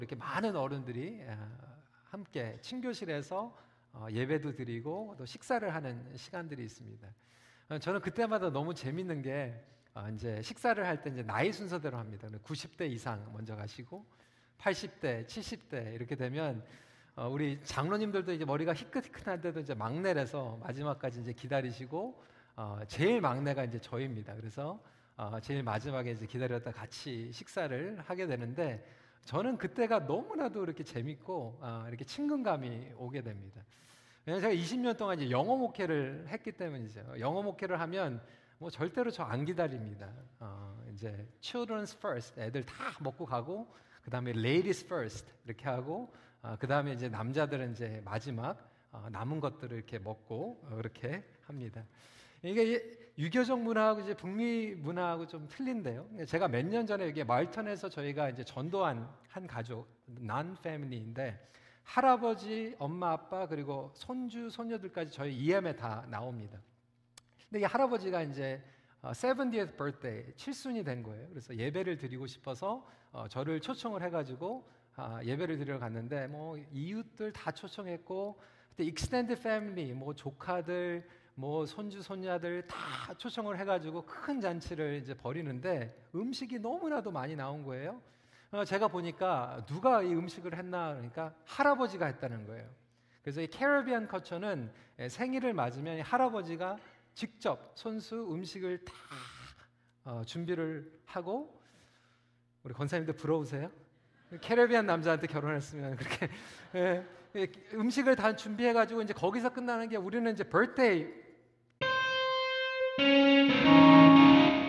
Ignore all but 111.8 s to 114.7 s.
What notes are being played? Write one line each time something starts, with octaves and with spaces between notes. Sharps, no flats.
C5
C#4
B3 C4
E3 C#4 D#4
D#4 F4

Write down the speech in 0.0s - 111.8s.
이렇게 많은 어른들이 아, 함께 친교실에서 어, 예배도 드리고 또 식사를 하는 시간들이 있습니다. 어, 저는 그때마다 너무 재밌는 게 어, 이제 식사를 할때 이제 나이 순서대로 합니다. 90대 이상 먼저 가시고 80대, 70대 이렇게 되면 우리 장로님들도 이제 머리가 희끗희끗한데도 이제 막내라서 마지막까지 이제 기다리시고 제일 막내가 이제 저입니다. 그래서 어, 제일 마지막에 이제 기다렸다 같이 식사를 하게 되는데 저는 그때가 너무나도 이렇게 재밌고 어, 이렇게 친근감이 오게 됩니다. 왜냐면 제가 20년 동안 이제 영어 목회를 했기 때문이죠. 영어 목회를 하면 뭐 절대로 저안 기다립니다. 어, 이제 children's first 애들 다 먹고 가고 그 다음에 ladies first 이렇게 하고 어, 그 다음에 이제 남자들은 이제 마지막 어, 남은 것들을 이렇게 먹고 어, 그렇게 합니다. 이게 유교적 문화하고 이제 북미 문화하고 좀 틀린데요. 제가 몇년 전에 여기 말턴에서 저희가 이제 전도한 한 가족, 난 패밀리인데 할아버지, 엄마, 아빠 그리고 손주, 손녀들까지 저희 EM에 다 나옵니다. 근데 이 할아버지가 이제 70th 어, birthday, 칠순이 된 거예요. 그래서 예배를 드리고 싶어서 어, 저를 초청을 해가지고 아, 예배를 드리러 갔는데 뭐 이웃들 다 초청했고 그때 extended family, 뭐 조카들, 뭐 손주 손녀들 다 초청을 해가지고 큰 잔치를 이제 벌이는데 음식이 너무나도 많이 나온 거예요. 어, 제가 보니까 누가 이 음식을 했나 그러니까 할아버지가 했다는 거예요. 그래서 이 캐러비안 커처는 예, 생일을 맞으면 할아버지가 직접 손수 음식을 다 어, 준비를 하고 우리 권사님들 부러우세요? 캐러비안 남자한테 결혼했으면 그렇게 예, 예, 음식을 다 준비해가지고 이제 거기서 끝나는 게 우리는 이제 birthday